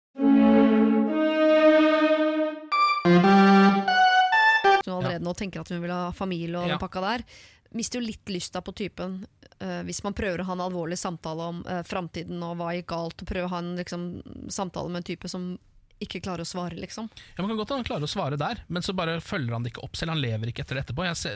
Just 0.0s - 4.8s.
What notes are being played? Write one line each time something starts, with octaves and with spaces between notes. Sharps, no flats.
A3 C#4
D#4
D6
F3
G3
F#5
A5
G4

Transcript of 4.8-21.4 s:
at hun allerede nå tenker at hun vil ha familie og Ja. den pakka der. Mister jo litt lysta på typen eh, hvis man prøver å ha en alvorlig samtale om uh, framtiden og hva gikk galt, og prøver å ha en liksom, samtale med en type som ikke klarer å svare, liksom. Ja, man kan godt han klarer å svare der, men så bare følger han det ikke opp selv. Han lever ikke etter det etterpå. Jeg